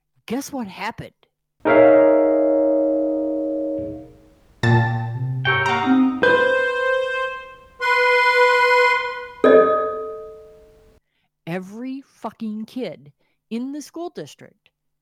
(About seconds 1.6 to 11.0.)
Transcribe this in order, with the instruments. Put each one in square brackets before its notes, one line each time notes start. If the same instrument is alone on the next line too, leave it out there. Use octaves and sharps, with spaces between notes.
[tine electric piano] D#4 G#4 A#4 C#5 E5 F5
[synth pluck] A#2 A5 A6 [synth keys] G5
[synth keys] C3
[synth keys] G#2 G4 E6 [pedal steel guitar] A#4 C#5 G5
[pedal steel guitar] A#3 F5 [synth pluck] F#5 A#5
[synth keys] C4 D#4 [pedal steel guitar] D#6
[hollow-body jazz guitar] B4 [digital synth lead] C5 [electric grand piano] G6
[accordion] B4 C6
[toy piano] A4 D5 D#5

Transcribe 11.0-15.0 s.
Every fucking kid in the school district